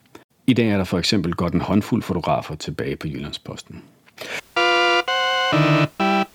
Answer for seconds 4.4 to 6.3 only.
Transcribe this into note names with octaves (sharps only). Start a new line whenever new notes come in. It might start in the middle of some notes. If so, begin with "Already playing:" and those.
F4 B4 F5 D6
C5 F#5
D3 D#3 E4
G3 E4